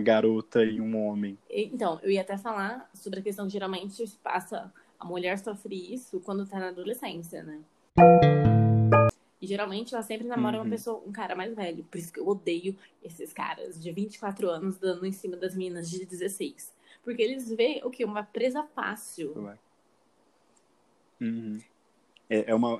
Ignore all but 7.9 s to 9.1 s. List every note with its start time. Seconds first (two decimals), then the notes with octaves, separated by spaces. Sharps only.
7.97 F3 B4 F5 A5
8.22 D3
8.45 A2
8.92 A4 D5 A5